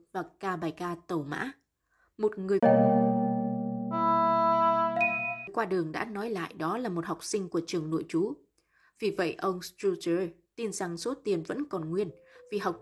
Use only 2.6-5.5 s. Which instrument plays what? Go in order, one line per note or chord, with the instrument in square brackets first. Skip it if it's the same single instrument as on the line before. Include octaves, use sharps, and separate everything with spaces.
[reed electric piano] B2 G3 A#3 [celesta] C#5 D#5 G5
[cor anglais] E4
[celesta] F5 D#7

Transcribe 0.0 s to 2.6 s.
và ca bài ca tàu mã. Một người